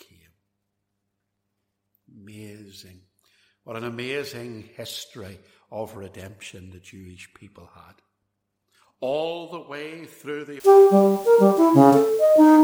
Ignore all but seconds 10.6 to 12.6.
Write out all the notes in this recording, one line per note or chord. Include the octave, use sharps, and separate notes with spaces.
G4
G3
A#4
G3
E4
C#3
A4
D#5
D#4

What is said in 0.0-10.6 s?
came. Amazing. What an amazing history of redemption the Jewish people had. All the way through the